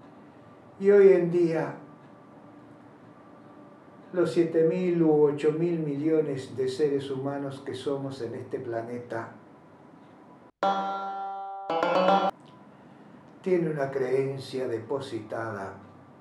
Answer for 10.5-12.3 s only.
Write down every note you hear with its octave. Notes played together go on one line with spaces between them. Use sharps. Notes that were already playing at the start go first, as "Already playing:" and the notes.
G3
E3
F3
F#3
G3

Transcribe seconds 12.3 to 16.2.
tienen una creencia depositada